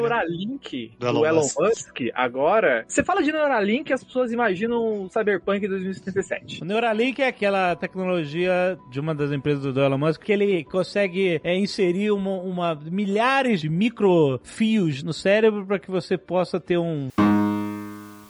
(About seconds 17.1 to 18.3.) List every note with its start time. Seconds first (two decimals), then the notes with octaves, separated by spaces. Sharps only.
17.18 G#2